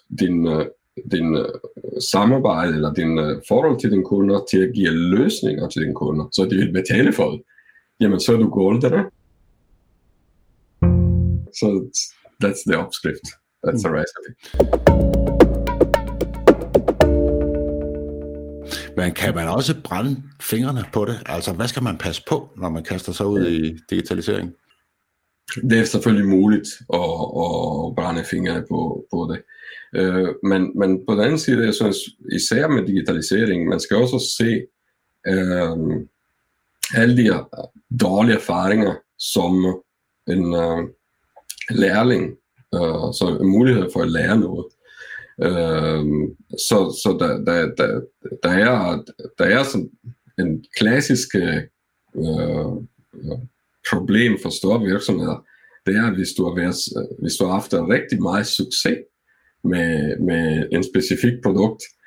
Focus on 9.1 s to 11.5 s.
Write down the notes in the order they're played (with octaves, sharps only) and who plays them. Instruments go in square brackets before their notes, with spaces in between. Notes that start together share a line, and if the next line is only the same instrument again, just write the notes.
[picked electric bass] F1 B1 F2 F3